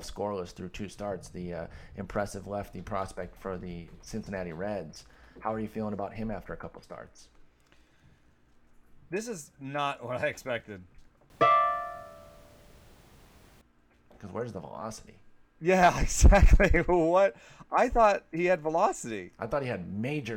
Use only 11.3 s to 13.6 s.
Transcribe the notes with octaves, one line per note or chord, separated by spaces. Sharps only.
D5 E5 F5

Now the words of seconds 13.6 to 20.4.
Because where's the velocity? Yeah, exactly. what I thought he had velocity. I thought he had major